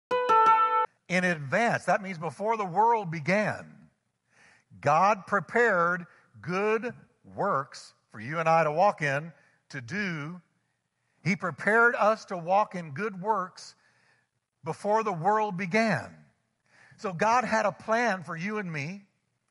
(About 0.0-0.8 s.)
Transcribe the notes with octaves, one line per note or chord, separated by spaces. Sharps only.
B4
A4
A4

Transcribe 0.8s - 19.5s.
in advance. That means before the world began, God prepared good works for you and I to walk in, to do. He prepared us to walk in good works before the world began. So God had a plan for you and me